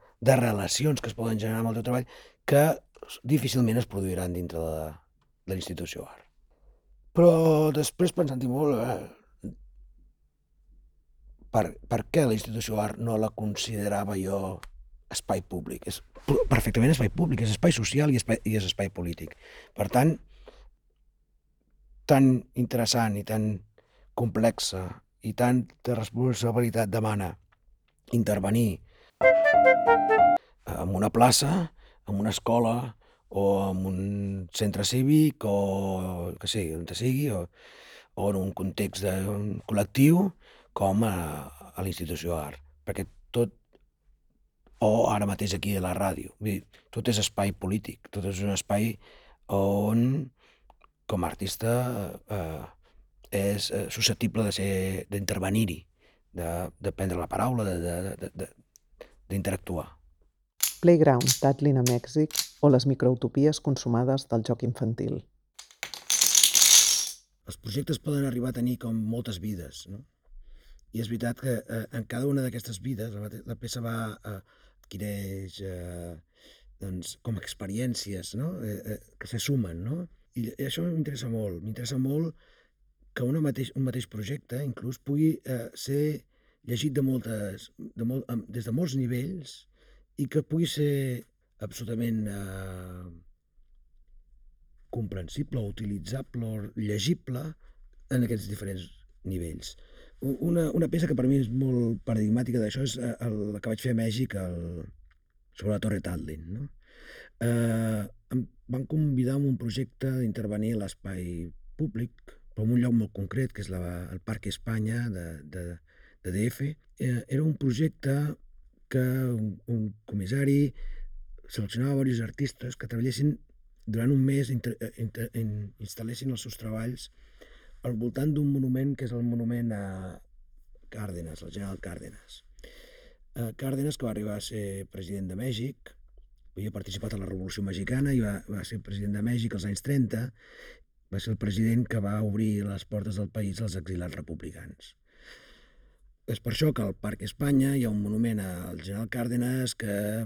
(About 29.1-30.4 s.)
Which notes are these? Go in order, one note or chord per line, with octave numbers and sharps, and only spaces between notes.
C5 E5
D5
F5
C5
A#4 G5
A4
F5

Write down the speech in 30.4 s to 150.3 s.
en una plaça, en una escola o en un centre cívic o que sigui, on sigui, o, o en un context de, un col·lectiu com a, a l'institució art perquè tot, o ara mateix aquí a la ràdio, vull dir, tot és espai polític, tot és un espai on, com a artista, eh, és eh, susceptible de ser d'intervenir-hi, de, de prendre la paraula, d'interactuar. Playground, Tatlin a Mèxic o les microutopies consumades del joc infantil. Els projectes poden arribar a tenir com moltes vides, no? I és veritat que eh, en cada una d'aquestes vides la, la peça va eh, adquireix eh, doncs, com experiències no? eh, eh, que se sumen, no? I, i això m'interessa molt. M'interessa molt que una mateix, un mateix projecte inclús pugui eh, ser llegit de moltes, de molt, des de molts nivells i que pugui ser absolutament eh, comprensible utilitzable llegible en aquests diferents nivells. Una, una peça que per mi és molt paradigmàtica d'això és eh, el, que vaig fer a Mèxic el, sobre la Torre Tatlin. No? Eh, em van convidar en un projecte d'intervenir a l'espai públic, però en un lloc molt concret, que és la, el Parc Espanya de, de, de DF. Eh, era un projecte que un, un comissari seleccionava diversos artistes que treballessin durant un mes, inter, inter, in, instal·lessin els seus treballs al voltant d'un monument que és el monument a Cárdenas, el general Cárdenas. Eh, Cárdenas, que va arribar a ser president de Mèxic, havia participat a la Revolució Mexicana i va, va ser president de Mèxic als anys 30, va ser el president que va obrir les portes del país als exilats republicans. És per això que al Parc Espanya hi ha un monument al general Cárdenas que